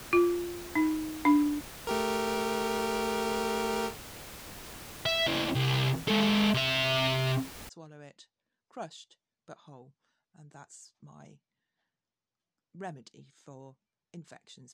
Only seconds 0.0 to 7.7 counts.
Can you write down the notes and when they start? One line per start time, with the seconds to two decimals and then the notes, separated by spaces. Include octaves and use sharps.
0.13 F4
0.75 D#4
1.25 D4
1.87 A3 G4 A#4
5.06 E5
5.26 C#3 E4
5.55 C2
6.08 G#3 A4
6.54 C3 E5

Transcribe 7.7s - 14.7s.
swallow it crushed but whole. And that's my remedy for infections,